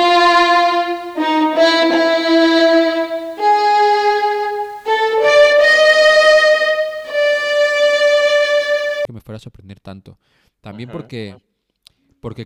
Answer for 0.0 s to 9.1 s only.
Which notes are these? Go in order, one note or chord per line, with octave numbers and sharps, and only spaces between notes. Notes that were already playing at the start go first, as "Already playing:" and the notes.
Already playing: F4
D#4
E4
E4
G#4
A4
D5
D#5
D5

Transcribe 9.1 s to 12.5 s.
que me fuera a sorprender tanto. También porque, porque